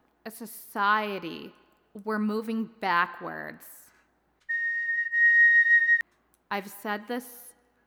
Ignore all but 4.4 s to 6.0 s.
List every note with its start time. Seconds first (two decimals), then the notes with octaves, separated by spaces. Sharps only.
4.49 A#6
5.12 A#6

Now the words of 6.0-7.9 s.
I've said this